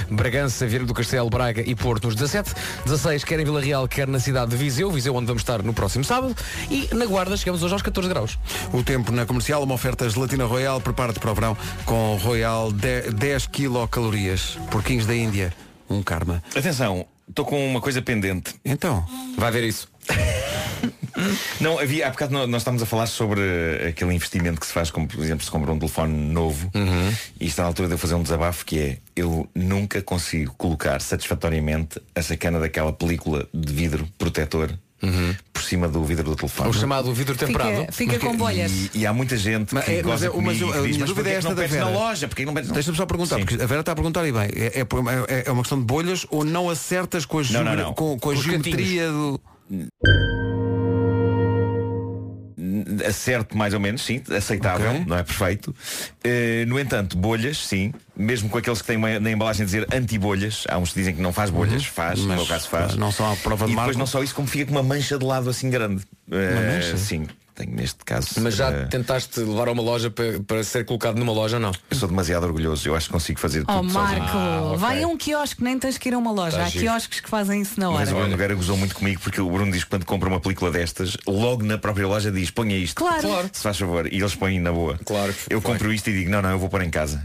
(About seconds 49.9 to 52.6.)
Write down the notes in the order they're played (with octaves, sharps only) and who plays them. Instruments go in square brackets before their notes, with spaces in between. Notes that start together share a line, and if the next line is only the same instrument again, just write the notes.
[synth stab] G1 G6 [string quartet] F2 G#2 [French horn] A#4